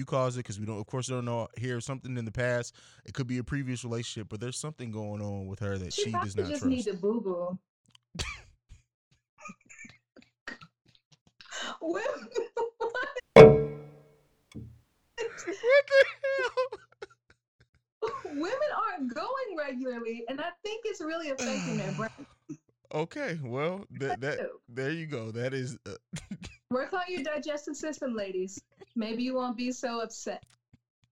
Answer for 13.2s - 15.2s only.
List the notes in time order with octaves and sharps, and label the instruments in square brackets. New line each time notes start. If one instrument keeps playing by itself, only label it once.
[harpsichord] D2 G#2 D3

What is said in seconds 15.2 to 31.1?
the hell? Women aren't going regularly, and I think it's really affecting their brain. Okay, well that that there you go. That is uh, Work on your digestive system, ladies. Maybe you won't be so upset.